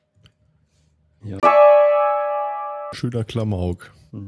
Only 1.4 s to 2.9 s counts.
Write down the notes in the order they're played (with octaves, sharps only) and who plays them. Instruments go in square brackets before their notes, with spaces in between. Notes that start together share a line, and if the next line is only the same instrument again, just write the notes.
[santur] D5 E5 G#5 C#6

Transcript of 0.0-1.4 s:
Ja.